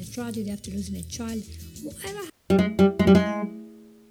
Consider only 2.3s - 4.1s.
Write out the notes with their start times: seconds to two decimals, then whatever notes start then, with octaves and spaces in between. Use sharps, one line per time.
2.50 G3
2.59 G#3
2.79 G3
2.99 G#3
3.07 G3
3.15 G#3